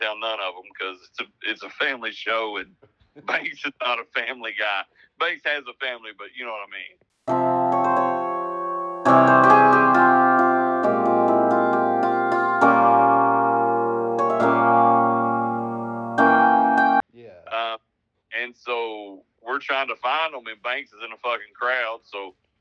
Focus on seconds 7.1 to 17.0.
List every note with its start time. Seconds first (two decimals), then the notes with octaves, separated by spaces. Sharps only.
7.27 C3 F3 C4 E5
7.72 C#5
7.84 C5
7.96 C#5
9.05 C3 E3 G3 C4 C#5
9.27 C5
9.44 G4
9.50 G#4
9.72 G4
9.94 F4
10.39 F4
10.83 A#2 G#3 C4 G4
11.05 F4
11.28 E4
11.51 F4
11.73 G4
12.03 F4
12.32 F4
12.61 A#2 G3 A#3 C#4 A#4
14.19 C#5
14.30 E5
14.40 A#2 G3 A#3 C#4 F5
16.18 E3 A#3 C#4 G5
16.77 G5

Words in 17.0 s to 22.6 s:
Yeah. Uh, and so we're trying to find him, and Banks is in a fucking crowd. So,